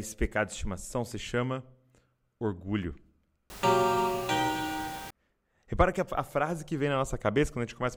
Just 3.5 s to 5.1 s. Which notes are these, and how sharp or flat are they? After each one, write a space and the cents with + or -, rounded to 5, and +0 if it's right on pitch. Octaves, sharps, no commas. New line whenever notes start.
F#3 +0 A#3 -5 G4 +0
D#4 +0 B4 -30 G5 +0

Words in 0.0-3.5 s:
esse pecado de estimação, se chama orgulho.